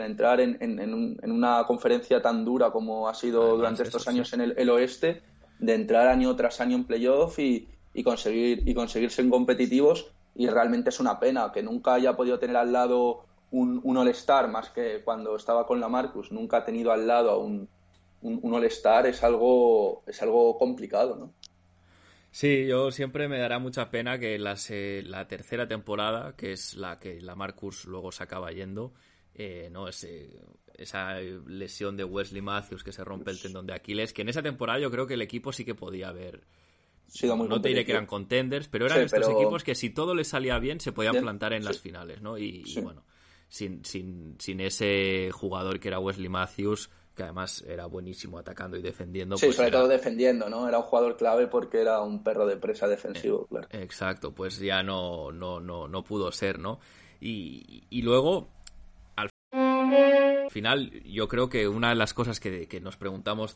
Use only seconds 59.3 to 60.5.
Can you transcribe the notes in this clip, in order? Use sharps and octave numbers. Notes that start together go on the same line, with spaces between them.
C4
C#4